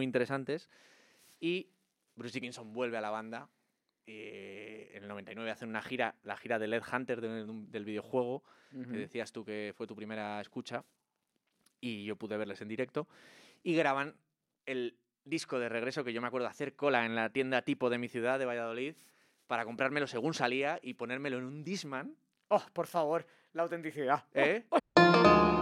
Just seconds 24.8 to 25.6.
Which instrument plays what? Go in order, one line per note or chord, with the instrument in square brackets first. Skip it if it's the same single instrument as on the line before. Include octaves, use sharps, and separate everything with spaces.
[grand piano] F3 [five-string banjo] F4
[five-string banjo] A#3
[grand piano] D2 [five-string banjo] G#3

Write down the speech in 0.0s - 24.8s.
interesantes, y Bruce Dickinson vuelve a la banda. eh, en el 99 hacen una gira, la gira de Led Hunter de- del videojuego, que decías tú que fue tu primera escucha, y yo pude verles en directo, y graban el disco de regreso que yo me acuerdo hacer cola en la tienda tipo de mi ciudad, de Valladolid, para comprármelo según salía y ponérmelo en un Disman Oh, por favor, la autenticidad. ¿eh?